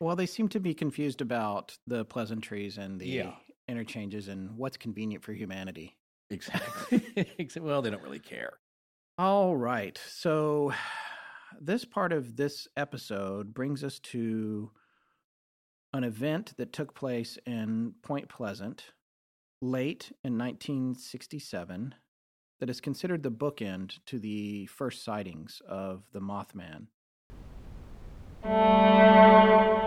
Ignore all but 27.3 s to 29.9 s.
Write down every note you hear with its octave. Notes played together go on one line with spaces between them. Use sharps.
G3 A3